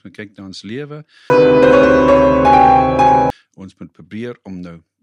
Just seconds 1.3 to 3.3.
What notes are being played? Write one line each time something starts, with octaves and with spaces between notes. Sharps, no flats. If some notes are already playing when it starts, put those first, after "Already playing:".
Already playing: D2 C3 D#3 B4
C5
C#5
C5
C#5
G#5
G5
G#5